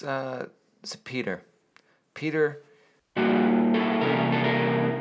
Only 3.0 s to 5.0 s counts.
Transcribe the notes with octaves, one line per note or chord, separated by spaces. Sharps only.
A#2 G3 A#3 F#4
A4
C3 E3 G3 A#3 C#4 A#4
A4
A#4